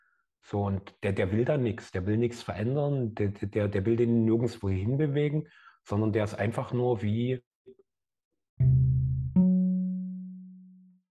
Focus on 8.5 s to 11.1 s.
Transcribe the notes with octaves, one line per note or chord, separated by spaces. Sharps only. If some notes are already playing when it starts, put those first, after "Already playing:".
D#1 C3
F#3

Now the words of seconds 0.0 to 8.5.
So, und der, der will da nichts, der will nichts verändern, der, der, der will den nirgendwo hinbewegen, sondern der ist einfach nur wie